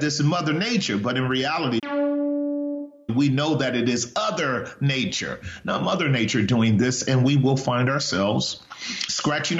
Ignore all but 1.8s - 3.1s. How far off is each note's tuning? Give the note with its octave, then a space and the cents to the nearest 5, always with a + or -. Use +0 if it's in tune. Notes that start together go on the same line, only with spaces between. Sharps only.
D4 -30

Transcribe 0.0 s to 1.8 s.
this is Mother Nature, but in reality,